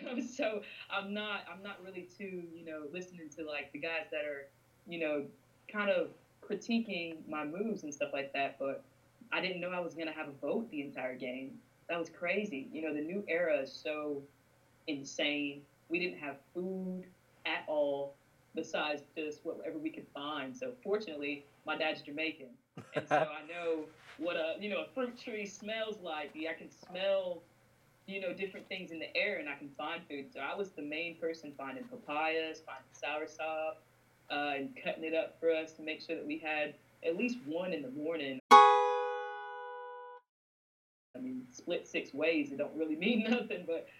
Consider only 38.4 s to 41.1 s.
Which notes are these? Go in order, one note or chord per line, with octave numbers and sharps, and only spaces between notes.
G#4 B4 C#6